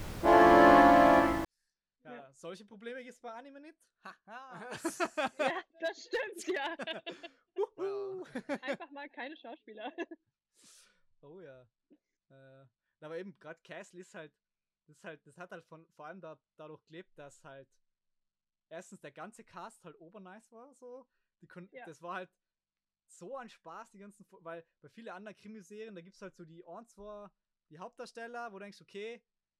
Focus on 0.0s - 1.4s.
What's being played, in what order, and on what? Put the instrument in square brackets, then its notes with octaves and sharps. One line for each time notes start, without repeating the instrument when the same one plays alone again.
[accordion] F3 A3 C#4 D4 E4 F4